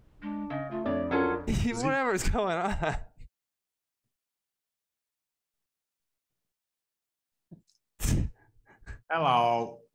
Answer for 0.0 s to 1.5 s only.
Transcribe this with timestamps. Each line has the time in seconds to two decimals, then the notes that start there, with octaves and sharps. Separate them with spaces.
0.22 G#3 D4
0.50 C#3 D#5
0.71 A3 F4
0.86 F2 D4 C#5 D5
1.11 F#3 C#4 F4 A4 A#4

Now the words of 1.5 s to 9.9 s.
he- Is he- whatever's going on. Hello.